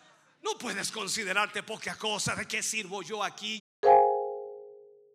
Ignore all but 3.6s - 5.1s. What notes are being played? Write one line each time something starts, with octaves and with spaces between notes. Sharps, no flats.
G#4 A#4 C5 F5 G5 G#5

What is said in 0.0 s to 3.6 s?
No puedes considerarte poca cosa. ¿De qué sirvo yo aquí?